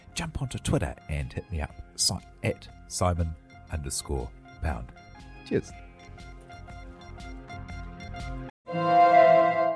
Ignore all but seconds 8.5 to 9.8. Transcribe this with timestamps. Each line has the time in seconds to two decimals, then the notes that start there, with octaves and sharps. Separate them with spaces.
8.69 E3 C5 F5
9.11 E5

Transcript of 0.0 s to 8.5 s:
jump onto Twitter and hit me up at Simon underscore pound. Cheers.